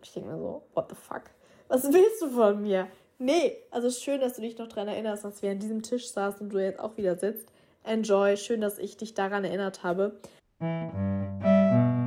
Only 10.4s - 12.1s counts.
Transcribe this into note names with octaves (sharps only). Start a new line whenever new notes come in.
E3
G2
G3 E5
B2